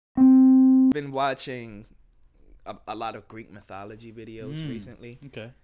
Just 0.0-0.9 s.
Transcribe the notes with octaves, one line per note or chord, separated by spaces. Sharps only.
C4